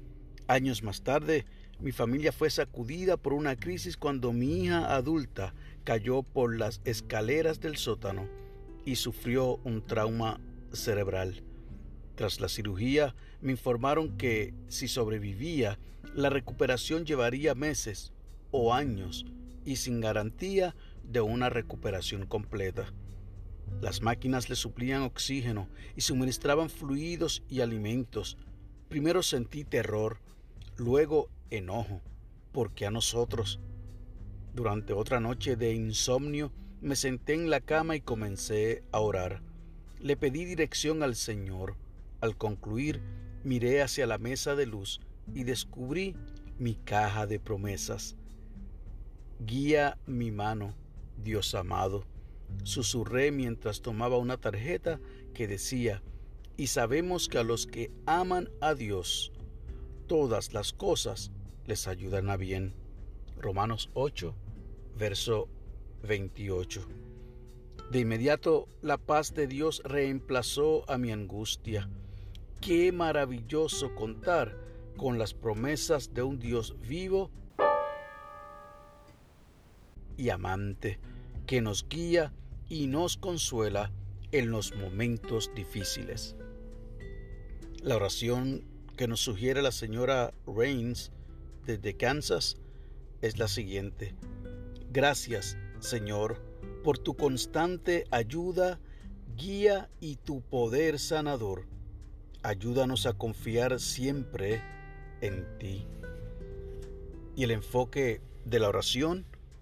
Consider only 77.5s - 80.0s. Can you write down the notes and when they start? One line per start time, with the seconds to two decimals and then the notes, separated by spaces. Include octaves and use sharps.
77.59 G#4 C#5 D5 G#5 A5